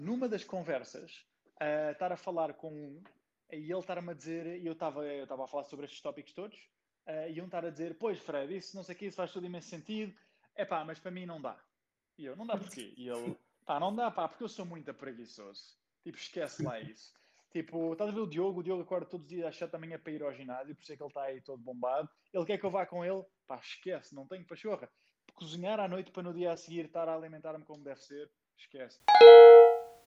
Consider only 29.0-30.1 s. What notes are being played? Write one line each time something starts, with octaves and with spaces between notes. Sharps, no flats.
G#5
F#5
A#4
F5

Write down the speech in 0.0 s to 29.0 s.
numa das conversas, uh, estar a falar com um e ele estar-me a dizer, e eu estava eu a falar sobre estes tópicos todos, uh, iam estar a dizer, pois Fred, isso não sei o que, isso faz todo imenso sentido, é pá, mas para mim não dá. E eu, não dá porquê? E ele, pá, não dá, pá, porque eu sou muito preguiçoso. Tipo, esquece lá isso. Tipo, estás a ver o Diogo? O Diogo acorda todos os dias às 7 da manhã para ir ao ginásio, por isso é que ele está aí todo bombado. Ele quer que eu vá com ele, pá, esquece, não tenho pachorra. Cozinhar à noite para no dia a seguir estar a alimentar-me como deve ser, esquece.